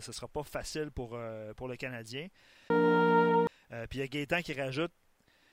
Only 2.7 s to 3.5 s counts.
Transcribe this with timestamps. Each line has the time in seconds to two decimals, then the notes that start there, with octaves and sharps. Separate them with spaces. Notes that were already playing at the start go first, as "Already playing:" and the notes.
Already playing: F3 A#3 D4 A#4
2.81 F3
3.08 A#3